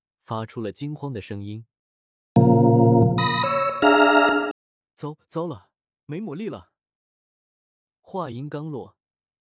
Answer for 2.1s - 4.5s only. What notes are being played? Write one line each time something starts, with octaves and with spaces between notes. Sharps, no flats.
A#2 C#3 F3 A#3
B5 D#6 A#6
C#5 E6
D4 G#4 E5 F5 A#5 F6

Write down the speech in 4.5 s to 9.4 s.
：“糟糟了，没魔力了！”话音刚落，